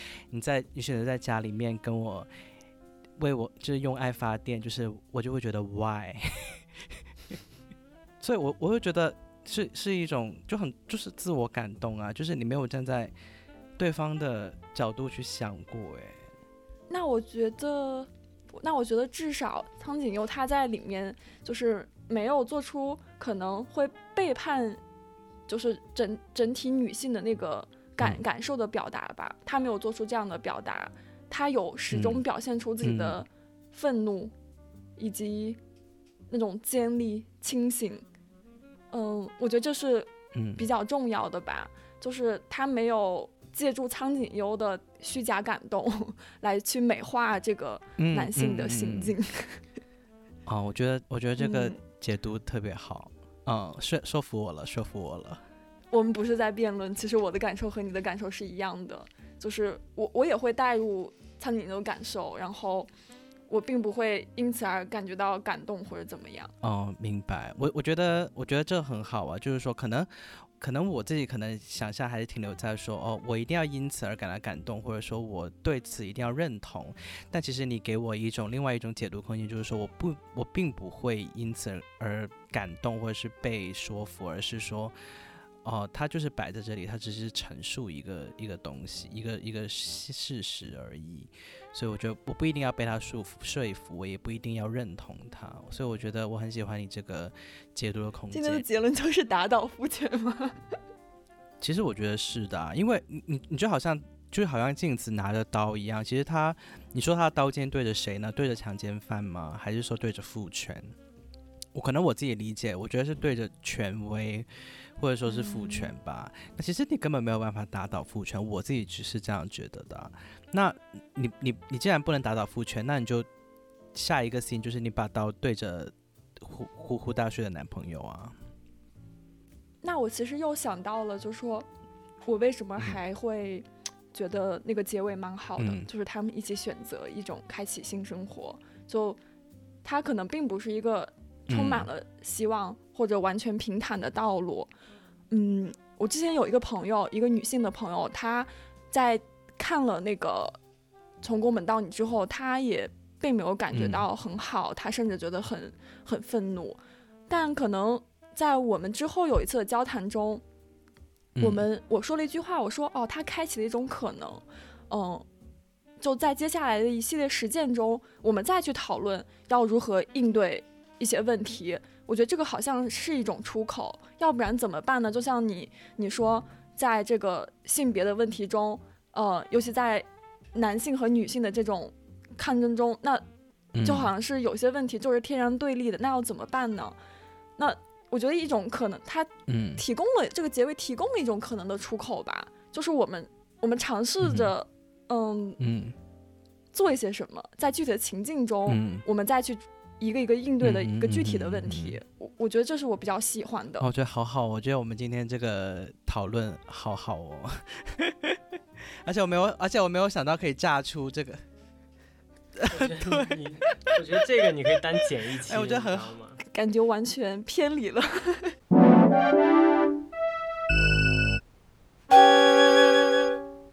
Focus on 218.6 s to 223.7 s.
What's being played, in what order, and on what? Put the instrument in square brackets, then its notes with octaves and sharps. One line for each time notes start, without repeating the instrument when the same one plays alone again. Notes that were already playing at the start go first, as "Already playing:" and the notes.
[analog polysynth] F3 F#3 A3 B3 C4 D4
C#4 D5 F5 G5
D4 E4 G4
E5
G#1 F#6 E7
[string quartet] C#4 G4 G#6 [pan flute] B4 [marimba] G5